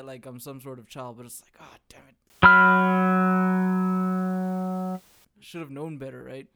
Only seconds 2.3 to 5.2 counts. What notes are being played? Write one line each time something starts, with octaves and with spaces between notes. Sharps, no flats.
F#3 B5 F6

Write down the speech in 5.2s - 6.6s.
Should have known better, right?